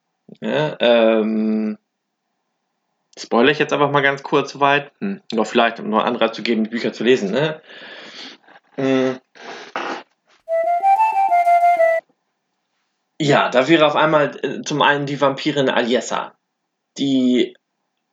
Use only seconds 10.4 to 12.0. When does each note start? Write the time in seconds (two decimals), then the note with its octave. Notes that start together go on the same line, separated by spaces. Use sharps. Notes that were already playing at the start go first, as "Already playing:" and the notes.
10.49 E5
10.65 F5
10.82 G5
10.97 A5
11.14 G5
11.30 F5
11.46 F5
11.62 F5
11.78 E5